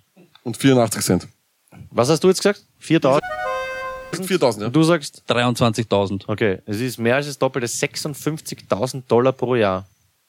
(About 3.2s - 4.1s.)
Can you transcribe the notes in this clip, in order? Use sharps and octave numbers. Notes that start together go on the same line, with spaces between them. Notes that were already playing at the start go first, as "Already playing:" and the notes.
F#5
D#5
F#5
C5